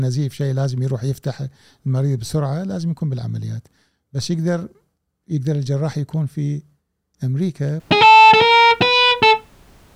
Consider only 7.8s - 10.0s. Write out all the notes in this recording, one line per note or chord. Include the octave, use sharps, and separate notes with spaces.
G#4
A4
A4
A#4
B4
A4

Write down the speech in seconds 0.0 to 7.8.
نزيف شيء لازم يروح يفتح المريض بسرعة لازم يكون بالعمليات. بس يقدر يقدر الجراح يكون في أمريكا